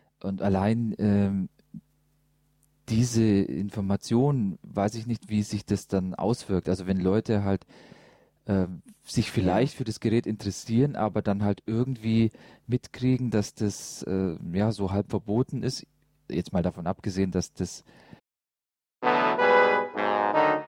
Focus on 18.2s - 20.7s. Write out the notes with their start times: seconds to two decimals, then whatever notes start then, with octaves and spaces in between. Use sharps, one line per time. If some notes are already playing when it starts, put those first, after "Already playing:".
19.03 B2 D3 E3 F#3 A3 B3
19.39 G#2 B2 G3 G#4 B4
19.94 B1 G#2
20.34 D2 D3 D#3 F#3 D#4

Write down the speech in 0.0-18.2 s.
und allein ähm, diese Information weiß ich nicht, wie sich das dann auswirkt. Also wenn Leute halt äh, sich vielleicht für das Gerät interessieren, aber dann halt irgendwie mitkriegen, dass das äh, ja so halb verboten ist. Jetzt mal davon abgesehen, dass das